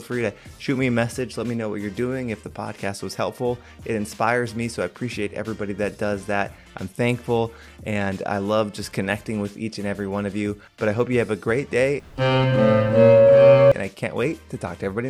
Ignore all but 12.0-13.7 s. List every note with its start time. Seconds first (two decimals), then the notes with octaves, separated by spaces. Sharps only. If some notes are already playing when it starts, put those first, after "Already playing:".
12.18 C3 C5
12.36 C5
12.55 A2
12.91 A#2 A#4 C#5
13.29 C3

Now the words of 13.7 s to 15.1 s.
and I can't wait to talk to everybody